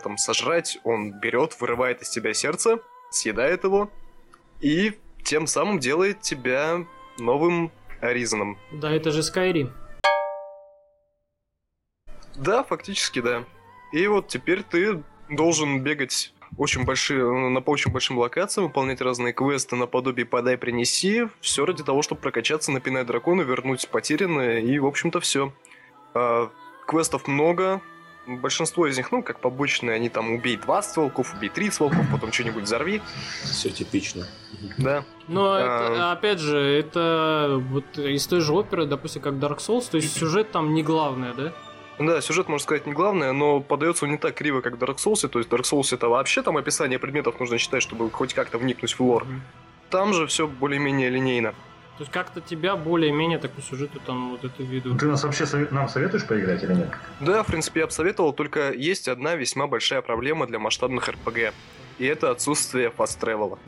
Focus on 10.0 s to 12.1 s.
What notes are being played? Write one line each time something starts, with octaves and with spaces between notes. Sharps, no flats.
D5 G5 A#5 D6 G#6 C#7